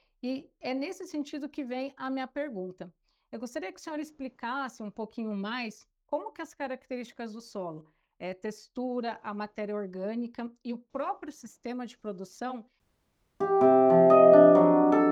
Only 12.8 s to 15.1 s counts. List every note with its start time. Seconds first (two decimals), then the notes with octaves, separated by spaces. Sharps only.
13.40 G4
13.61 C3
13.90 F3
14.10 D#5
14.33 D4
14.55 F#3
14.92 A4